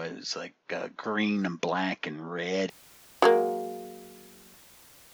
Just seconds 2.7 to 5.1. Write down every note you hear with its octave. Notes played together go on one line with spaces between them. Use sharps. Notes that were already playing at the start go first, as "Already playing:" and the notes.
F#3 G#3 A#3